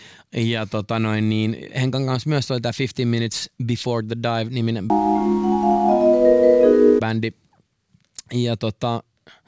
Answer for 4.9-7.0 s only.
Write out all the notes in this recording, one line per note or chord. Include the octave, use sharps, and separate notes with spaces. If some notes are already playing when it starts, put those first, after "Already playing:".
Already playing: G#3 D#4 F#4 F5 F#5 G#5 A#5
G#3 C#4 F4
F#5
G#5
F5
F#5
B3 F4 D#5
D#5
B4
A#4
B4
A#4
B3 D#4 F#4 G#4
A#4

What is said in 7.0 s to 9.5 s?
bändi. Ja tota,